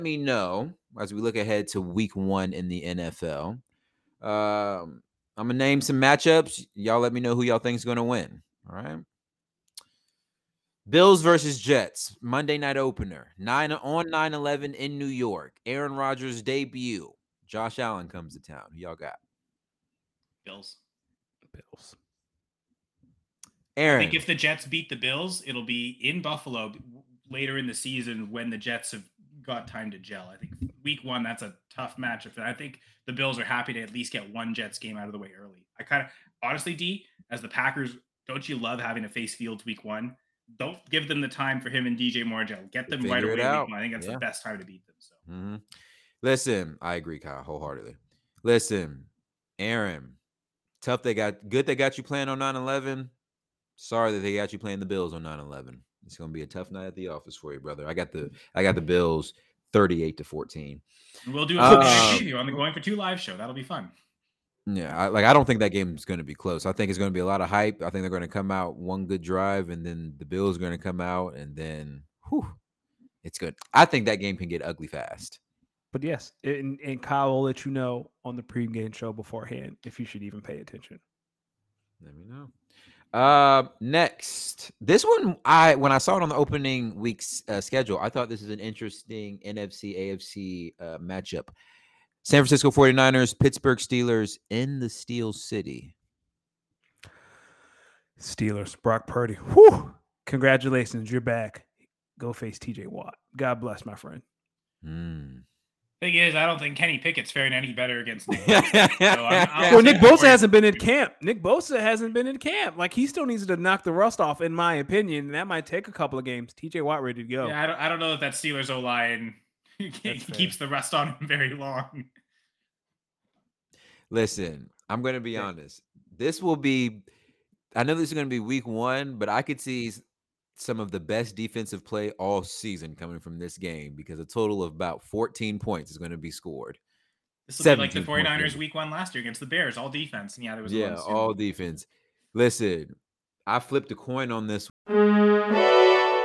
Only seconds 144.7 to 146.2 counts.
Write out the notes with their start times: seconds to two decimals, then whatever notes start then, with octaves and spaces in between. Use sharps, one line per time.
144.92 G#3
145.54 F#4 A4 B4 C#5 D5 E5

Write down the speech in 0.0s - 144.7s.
me know as we look ahead to week one in the NFL. Um I'm gonna name some matchups. Y'all let me know who y'all think is gonna win. All right. Bills versus Jets, Monday night opener, nine on 9-11 in New York. Aaron Rodgers debut. Josh Allen comes to town. Who y'all got? Bills. Bills. Aaron. I think if the Jets beat the Bills, it'll be in Buffalo later in the season when the Jets have got time to gel. I think week one, that's a tough matchup. And I think the Bills are happy to at least get one Jets game out of the way early. I kind of honestly, D, as the Packers, don't you love having to face Fields week one? Don't give them the time for him and DJ Moore gel. Get them right away. it Week out. one. I think that's Yeah. the best time to beat them. So Mhm. listen, I agree, Kyle, wholeheartedly. Listen, Aaron, tough they got good they got you playing on 9-11. Sorry that they got you playing the Bills on 9-11. It's gonna be a tough night at the office for you, brother. I got the I got the Bills 38 to 14. We'll do a Uh, preview on the Going for Two live show. That'll be fun. Yeah, I, like I don't think that game is going to be close. I think it's going to be a lot of hype. I think they're going to come out one good drive, and then the Bills are going to come out, and then whew, it's good. I think that game can get ugly fast. But yes, and, and Kyle will let you know on the pregame show beforehand if you should even pay attention. Let me know. Uh, next, this one I when I saw it on the opening week's uh, schedule, I thought this is an interesting NFC AFC uh, matchup. San Francisco 49ers, Pittsburgh Steelers in the Steel City. Steelers, Brock Purdy. Whew! Congratulations, you're back. Go face TJ Watt. God bless, my friend. Hmm. Thing is, I don't think Kenny Pickett's faring any better against Nick. Bosa. So I'm- I'll Well, Nick Bosa hasn't been in camp. Nick Bosa hasn't been in camp. Like he still needs to knock the rust off, in my opinion. That might take a couple of games. TJ Watt ready to go. Yeah, I don't, I don't know if that Steelers O line Fair. keeps the rest on him very long. Listen, I'm going to be Yeah. honest. This will be, I know this is going to be week one, but I could see some of the best defensive play all season coming from this game because a total of about 14 points is going to be scored. This will be like the 49ers maybe. week one last year against the Bears, all defense. And yeah, there was Yeah, all defense. Listen, I flipped a coin on this